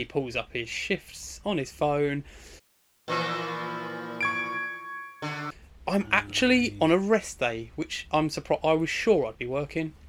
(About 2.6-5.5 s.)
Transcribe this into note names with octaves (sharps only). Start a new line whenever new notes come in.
A#2 E3 F3
C#6 G#6 D7
D3